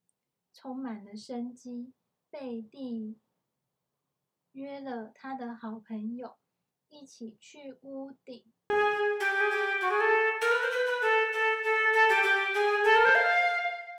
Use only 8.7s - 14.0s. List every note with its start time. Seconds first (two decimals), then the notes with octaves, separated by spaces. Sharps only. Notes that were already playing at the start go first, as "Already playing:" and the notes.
Already playing: G#4
9.20 G4
9.40 G#4
9.51 G4
9.81 F#4
9.90 G#4
10.00 A4
10.41 A#4
10.51 B4
10.62 C5
10.71 B4
10.86 B4
11.02 A4
11.32 A4
11.63 A4
11.93 A4
12.09 G4
12.23 G4
12.54 G#4
12.84 A4
12.95 A#4
13.05 C5
13.15 F5